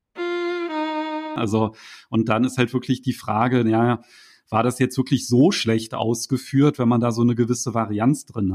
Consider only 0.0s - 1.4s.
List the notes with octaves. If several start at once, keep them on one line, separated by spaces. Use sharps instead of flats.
F4
D#4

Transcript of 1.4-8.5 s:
Also, und dann ist halt wirklich die Frage, ja, war das jetzt wirklich so schlecht ausgeführt, wenn man da so eine gewisse Varianz drin